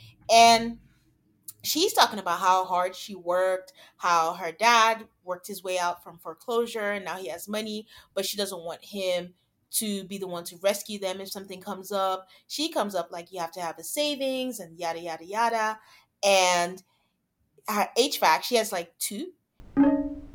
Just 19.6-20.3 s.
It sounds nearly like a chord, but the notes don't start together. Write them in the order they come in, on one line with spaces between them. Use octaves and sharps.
C#4 D4 C#5 D#5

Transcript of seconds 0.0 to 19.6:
And she's talking about how hard she worked, how her dad worked his way out from foreclosure and now he has money, but she doesn't want him to be the one to rescue them if something comes up. She comes up like you have to have a savings and yada yada yada. And her HVAC, she has like two.